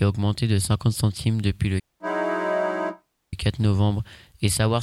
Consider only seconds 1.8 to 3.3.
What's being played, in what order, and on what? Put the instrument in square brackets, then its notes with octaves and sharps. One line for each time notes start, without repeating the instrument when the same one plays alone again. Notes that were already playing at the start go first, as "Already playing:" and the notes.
[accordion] F#3 G#3 D#4 E4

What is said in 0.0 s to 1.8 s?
a augmenté de 50 centimes depuis le